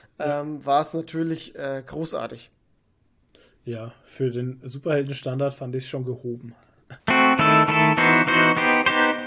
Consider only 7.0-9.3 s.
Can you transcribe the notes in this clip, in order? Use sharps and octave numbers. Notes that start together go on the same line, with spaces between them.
A3 C4 F#4
D#3 A3 E4 A4
D#3 A3 E4 A4
E3 B3 D#4 F#4 C5
E3 B3 D#4 F#4 C5
B3 D#4 G4 C5
B3 D#4 G4 C5